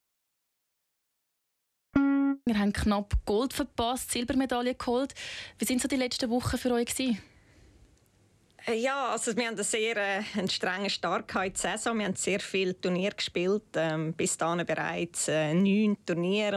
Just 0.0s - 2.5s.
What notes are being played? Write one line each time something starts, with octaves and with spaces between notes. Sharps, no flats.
C#4